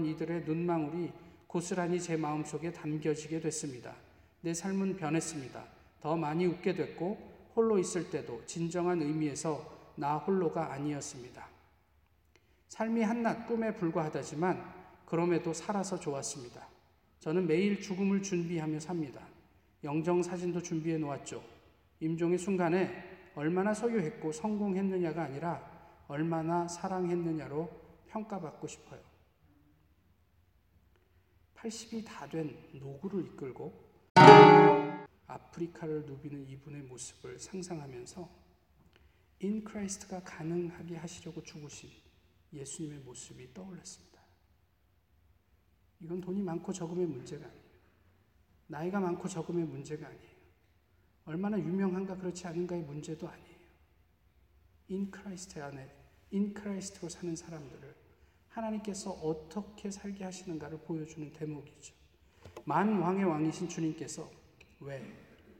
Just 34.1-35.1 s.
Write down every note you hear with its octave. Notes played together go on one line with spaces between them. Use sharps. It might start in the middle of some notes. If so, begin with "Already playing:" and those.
D#3 F#3 D4 G#4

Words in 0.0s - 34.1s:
이들의 눈망울이 고스란히 제 마음속에 담겨지게 됐습니다. 내 삶은 변했습니다. 더 많이 웃게 됐고 홀로 있을 때도 진정한 의미에서 나 홀로가 아니었습니다. 삶이 한낱 꿈에 불과하다지만 그럼에도 살아서 좋았습니다. 저는 매일 죽음을 준비하며 삽니다. 영정 사진도 준비해 놓았죠. 임종의 순간에 얼마나 소유했고 성공했느냐가 아니라 얼마나 사랑했느냐로 평가받고 싶어요. 80이 다된 노구를 이끌고